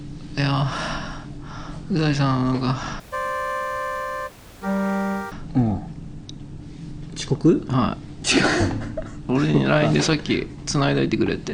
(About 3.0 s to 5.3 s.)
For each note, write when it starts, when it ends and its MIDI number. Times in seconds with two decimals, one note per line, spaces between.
3.12 4.26 72
3.12 4.26 74
4.62 5.21 55
4.62 5.29 67
4.62 5.29 70